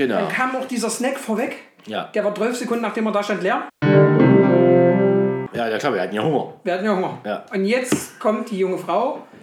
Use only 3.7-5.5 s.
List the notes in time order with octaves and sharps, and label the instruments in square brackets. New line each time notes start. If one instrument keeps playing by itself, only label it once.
[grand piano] D3 [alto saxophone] G3
[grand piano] D#3
[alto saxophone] A3
[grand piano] C3 [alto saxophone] F3
[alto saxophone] G3
G3
F3
G3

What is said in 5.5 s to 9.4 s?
Ja, ja klar, wir hatten ja Hunger. Wir hatten ja Hunger. Ja. Und jetzt kommt die junge Frau